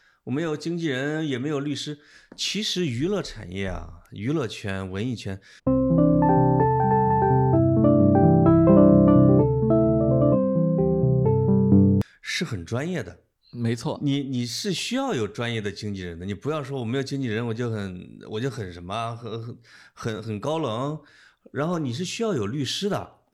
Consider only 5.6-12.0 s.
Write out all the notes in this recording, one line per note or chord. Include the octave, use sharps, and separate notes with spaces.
C2 C4 C5
E3
D4 D5
C2
A5
G4 G5
C3
E2 A4 A5
G3 G5
A4 A5
E2 A5
G4 G5
C3
G2 E4 E5
A3
D4 D5
G2
G4 G5
E3
C2 E4 E5
G3 C5
D4 D5
C2
D4 D5
C3
G4
D2 A4
A3
E4 E5
D2
D5
C3 C5
D4 D5
G3 C4 C5
E3
D2 G4
C3
G2 A4
G3
G2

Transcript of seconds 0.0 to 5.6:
我没有经纪人，也没有律师。其实娱乐产业啊，娱乐圈、文艺圈